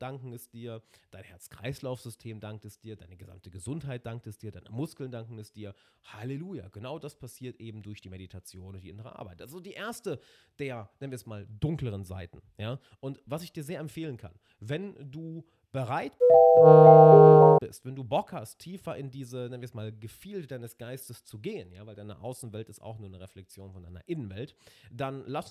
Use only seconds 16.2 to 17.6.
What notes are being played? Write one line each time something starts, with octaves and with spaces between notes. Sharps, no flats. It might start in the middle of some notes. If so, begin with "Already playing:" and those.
Already playing: B4
E5 G5
D#3 B4
E5 G5
G#4
C#5 F5 A#5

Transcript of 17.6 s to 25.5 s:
bist, wenn du Bock hast, tiefer in diese, nennen wir es mal, Gefilde deines Geistes zu gehen, ja, weil deine Außenwelt ist auch nur eine Reflexion von deiner Innenwelt, dann lass